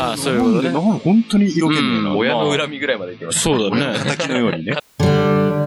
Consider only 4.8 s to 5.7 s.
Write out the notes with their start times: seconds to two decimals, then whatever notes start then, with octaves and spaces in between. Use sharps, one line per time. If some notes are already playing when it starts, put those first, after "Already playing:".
5.00 D3
5.03 G3
5.06 D4